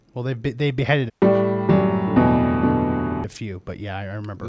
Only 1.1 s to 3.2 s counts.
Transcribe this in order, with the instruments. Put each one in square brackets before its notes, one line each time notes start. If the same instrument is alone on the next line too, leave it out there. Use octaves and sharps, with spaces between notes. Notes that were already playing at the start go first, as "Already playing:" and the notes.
[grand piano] A2 A3 [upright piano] G3
[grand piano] F#2 F#3 [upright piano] G3
[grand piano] D3
[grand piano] E2 E3 [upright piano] B2
[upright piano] B2 [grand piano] D3